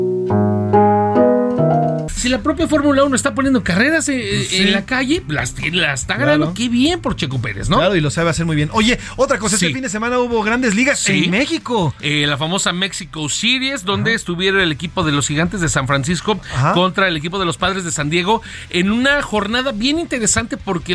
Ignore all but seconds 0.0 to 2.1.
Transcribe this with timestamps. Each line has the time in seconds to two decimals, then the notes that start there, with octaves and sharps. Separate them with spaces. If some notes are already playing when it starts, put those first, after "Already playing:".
Already playing: B2 F#3
0.30 G#2
0.73 G#3
1.15 B3 D#5
1.58 D#3 E5
1.70 F5
1.82 E5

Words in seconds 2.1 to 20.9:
Si la propia Fórmula 1 está poniendo carreras eh, Sí. en la calle, las, las está ganando. Claro. Qué bien por Checo Pérez, ¿no? Claro, y lo sabe hacer muy bien. Oye, otra cosa, Sí. este fin de semana hubo grandes ligas Sí. en México. Eh, la famosa Mexico Series, donde estuvieron el equipo de los gigantes de San Francisco Ajá. contra el equipo de los padres de San Diego, en una jornada bien interesante porque